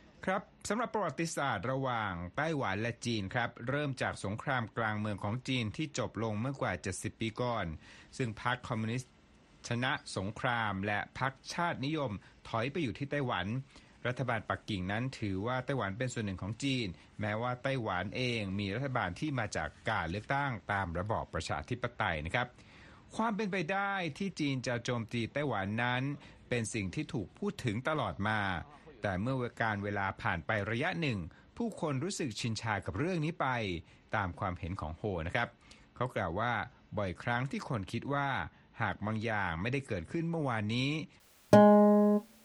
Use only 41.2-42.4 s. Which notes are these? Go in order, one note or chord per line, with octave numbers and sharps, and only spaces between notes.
G#3